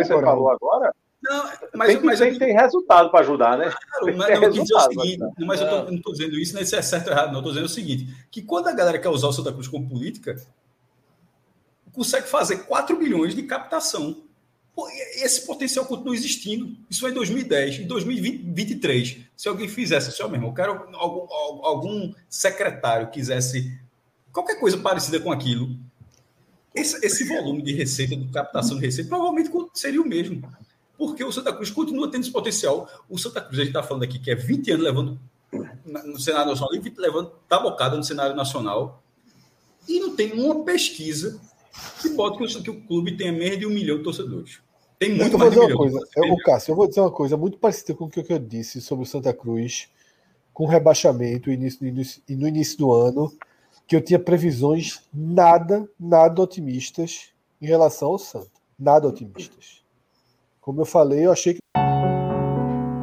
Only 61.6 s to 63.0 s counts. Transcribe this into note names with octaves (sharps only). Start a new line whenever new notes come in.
C#2 F#5 A5
F#3
C#2
B3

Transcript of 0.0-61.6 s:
você falou agora, não, mas, tem, que, mas tem que ter resultado para ajudar, né? Claro, mas, não, eu seguinte, mas eu tô, não estou dizendo isso, nem se é certo ou errado, não. Estou dizendo o seguinte: que quando a galera quer usar o Santa Cruz como política, consegue fazer 4 bilhões de captação. Pô, esse potencial continua existindo. Isso foi em 2010. Em 2023, se alguém fizesse assim, ó, meu irmão, eu quero algum, algum secretário quisesse qualquer coisa parecida com aquilo, esse, esse volume de receita, de captação de receita, provavelmente seria o mesmo. Porque o Santa Cruz continua tendo esse potencial. O Santa Cruz, a gente está falando aqui que é 20 anos levando no cenário nacional e 20 levando tabocada no cenário nacional. E não tem uma pesquisa que pode que o, que o clube tenha menos de um milhão de torcedores. Tem muito mais de um milhão. Coisa, eu, Cássio, eu vou dizer uma coisa muito parecida com o que eu disse sobre o Santa Cruz com o rebaixamento início, no início do ano, que eu tinha previsões nada, nada otimistas em relação ao Santa. Nada otimistas. Como eu falei, eu achei que